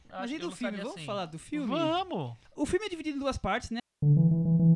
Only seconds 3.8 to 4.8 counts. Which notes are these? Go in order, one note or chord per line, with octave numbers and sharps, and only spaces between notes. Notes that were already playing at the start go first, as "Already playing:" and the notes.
D3
E3
E3
E3
E3